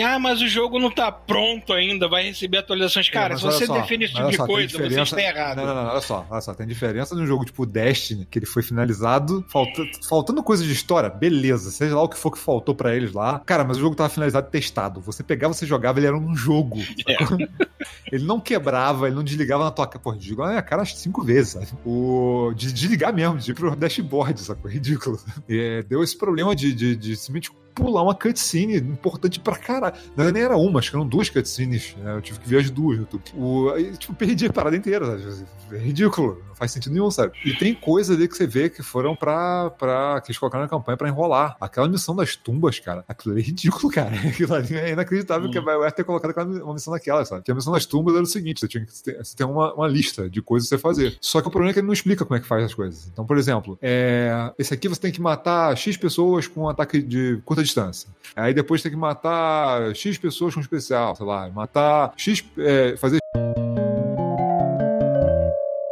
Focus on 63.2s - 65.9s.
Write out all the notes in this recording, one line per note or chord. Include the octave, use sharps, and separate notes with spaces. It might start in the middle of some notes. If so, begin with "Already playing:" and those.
Already playing: D#5
A#2 D5
A#2
G#3 D5
C3
F3 G#5
F5
F3 F#5
F5
C#3 E5
A3 D5
C#3 D5
C#5
E2
D5